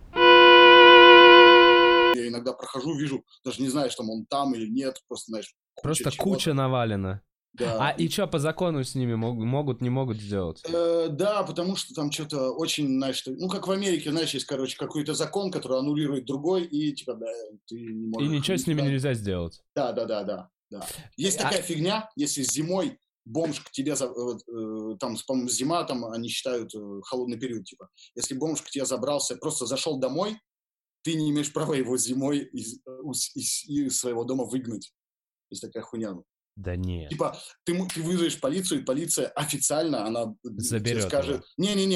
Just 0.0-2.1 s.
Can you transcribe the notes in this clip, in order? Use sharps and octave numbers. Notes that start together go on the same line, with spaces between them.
F4 B4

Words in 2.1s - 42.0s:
я иногда прохожу, вижу, даже не знаешь, там он там или нет, просто, знаешь, куча Просто куча навалена. Да. А и что по закону с ними могут, не могут сделать? Э, да, потому что там что-то очень, знаешь, ну как в Америке, знаешь, есть, короче, какой-то закон, который аннулирует другой, и типа, да, ты не можешь... И ничего с ними нельзя сделать. Да, да, да, да. да. Есть а... такая фигня, если зимой бомж к тебе, э, там, по-моему, зима, там они считают э, холодный период, типа. Если бомж к тебе забрался, просто зашел домой, ты не имеешь права его зимой из, из, из своего дома выгнать. Есть такая хуйня. Да нет. Типа, ты, ты вызовешь полицию, и полиция официально, она Заберет скажет... Не-не-не,